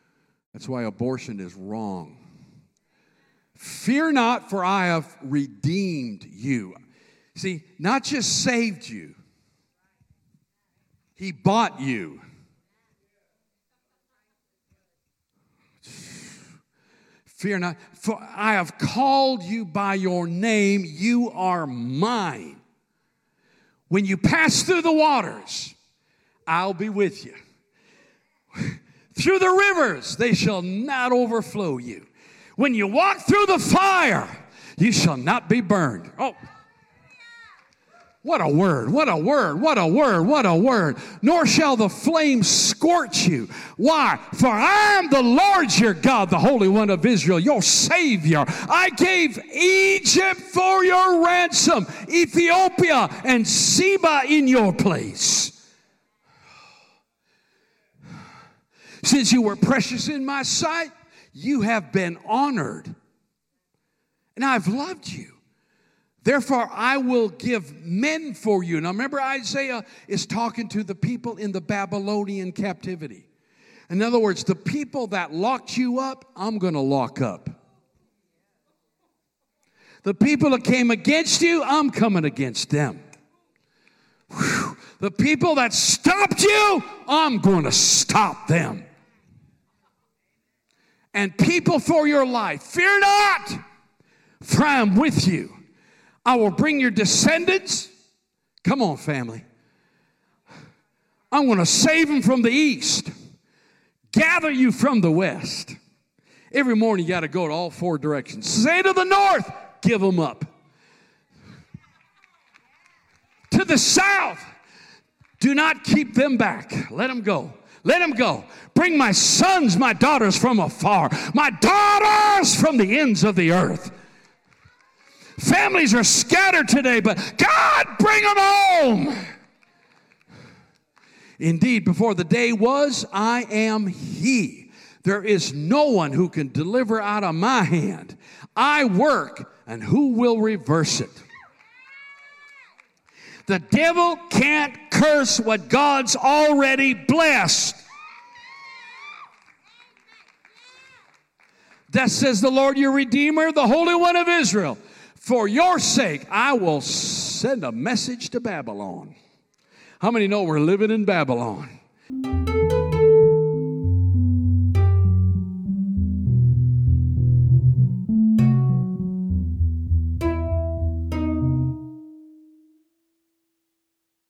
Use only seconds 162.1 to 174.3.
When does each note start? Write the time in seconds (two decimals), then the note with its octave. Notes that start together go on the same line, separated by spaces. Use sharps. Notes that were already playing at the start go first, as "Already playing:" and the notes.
Already playing: C4
162.24 G4
162.32 E2
162.47 A4
162.62 D#3
162.70 B4
162.92 D#3 A4
163.23 D#3
163.53 C4
163.83 F#2
164.14 B3
164.44 F#2
164.75 F#2 G4
165.05 F#3
165.35 F#3
165.66 G3
165.96 E2
166.26 B2
166.56 B2
166.87 E2
167.17 B2
167.48 C3
167.78 F#3
168.09 A3
168.39 C3 F#4
168.69 F#3
168.99 F#3
169.30 E2
169.59 E2
169.90 E2
170.20 E2 E4
170.51 E2
170.81 E2
171.12 B3 D#4
171.41 C3